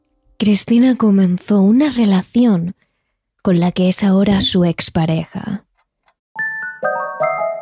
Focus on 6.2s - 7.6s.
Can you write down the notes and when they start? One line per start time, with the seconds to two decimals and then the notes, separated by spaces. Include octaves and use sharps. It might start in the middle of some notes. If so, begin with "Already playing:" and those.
6.36 A5 A6
6.63 F#6
6.83 C5 D5 D#5 F#5 D#6 G6
6.95 A#5 C#6
7.20 D#5 E5 F#5 D#6 E6 C7
7.38 E5 G#5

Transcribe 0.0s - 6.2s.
Cristina comenzó una relación con la que es ahora su expareja.